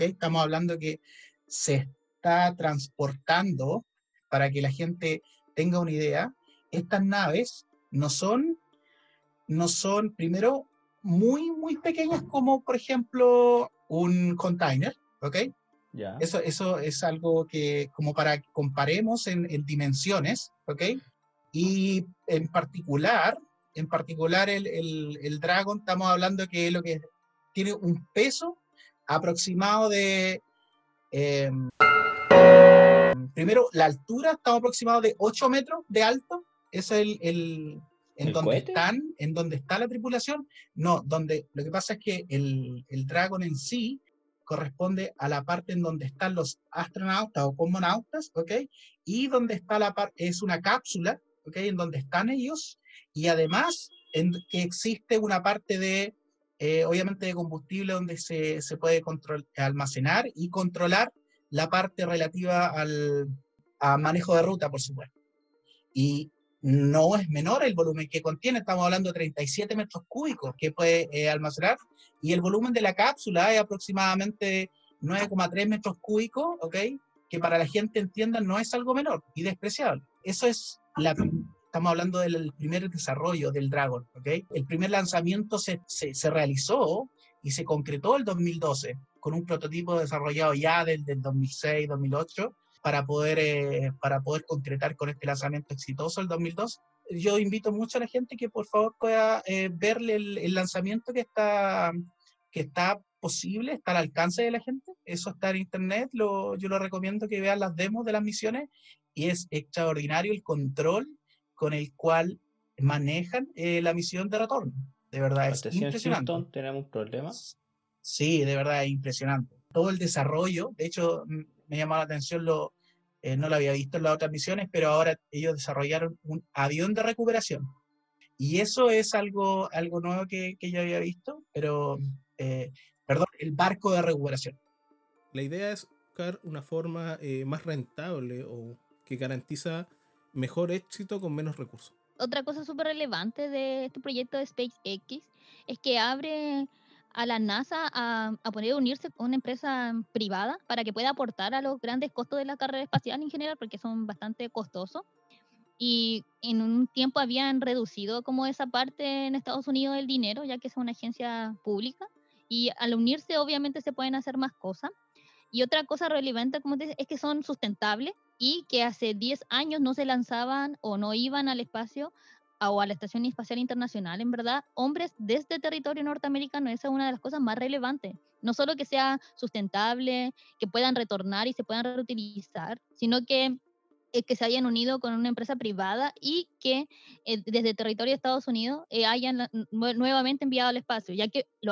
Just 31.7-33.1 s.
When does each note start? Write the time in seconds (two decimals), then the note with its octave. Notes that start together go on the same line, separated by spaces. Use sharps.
31.80 E6 F6 C7
32.31 A#1 B3 C#5 A#5